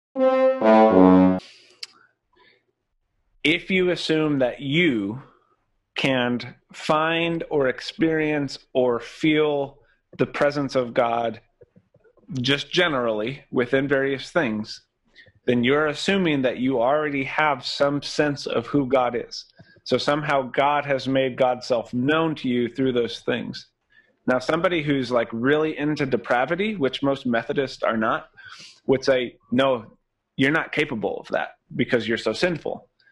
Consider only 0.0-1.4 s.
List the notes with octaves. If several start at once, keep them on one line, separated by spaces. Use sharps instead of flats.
C4
A2
F#2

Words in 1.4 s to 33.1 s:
if you assume that you can find or experience or feel the presence of God just generally within various things, then you're assuming that you already have some sense of who God is. So somehow God has made God's self known to you through those things. Now, somebody who's like really into depravity, which most Methodists are not, would say, no, you're not capable of that because you're so sinful.